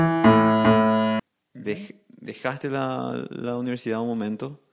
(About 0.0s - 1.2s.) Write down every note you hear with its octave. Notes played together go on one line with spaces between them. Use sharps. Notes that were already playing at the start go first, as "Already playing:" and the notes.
Already playing: E3
A2
A2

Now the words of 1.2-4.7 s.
dejaste la, la universidad un momento